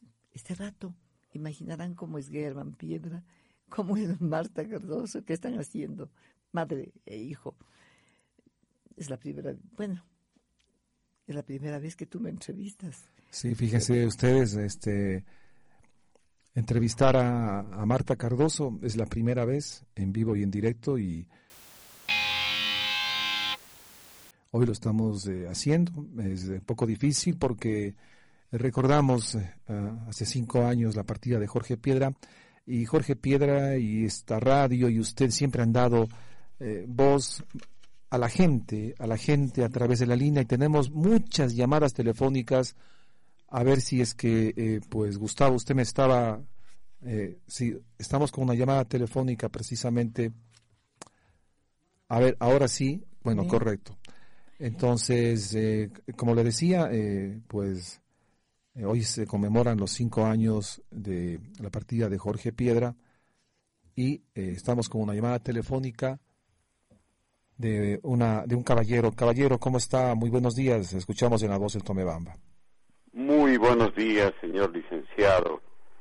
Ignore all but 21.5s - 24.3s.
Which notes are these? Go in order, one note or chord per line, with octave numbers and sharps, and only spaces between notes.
C5 G#5